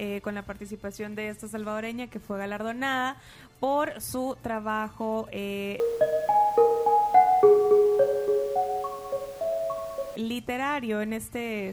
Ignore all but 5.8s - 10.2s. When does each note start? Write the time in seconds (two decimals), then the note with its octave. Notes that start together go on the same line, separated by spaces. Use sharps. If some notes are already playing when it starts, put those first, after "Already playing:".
Already playing: A#4
6.01 D#5
6.29 G#5
6.57 A#4
6.86 G#5
7.14 F#5
7.43 G#4
7.71 G#4
7.99 C#5
8.28 G#4
8.56 F#5
8.84 C#6
9.12 C#5
9.41 E5
9.70 C#6
9.98 C#5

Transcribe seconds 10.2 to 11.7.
literario. En este